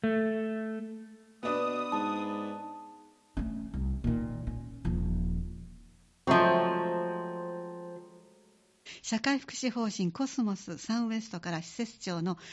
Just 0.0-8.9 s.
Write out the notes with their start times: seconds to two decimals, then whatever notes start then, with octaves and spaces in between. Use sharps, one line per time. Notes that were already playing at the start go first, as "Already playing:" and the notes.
0.04 A3
1.43 B2 B3 D4 B4 D#6
1.92 G#2 A5
3.37 A3 C#4
3.74 C2
4.04 A#2 D#3
4.47 C#4
4.85 D#1 F3
6.27 F3 F#3 G#3 A3 C4